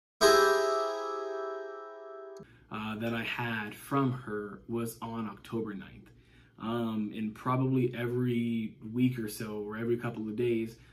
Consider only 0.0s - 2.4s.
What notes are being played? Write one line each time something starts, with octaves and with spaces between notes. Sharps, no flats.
E4 G4 G#4 C5 A#5 C6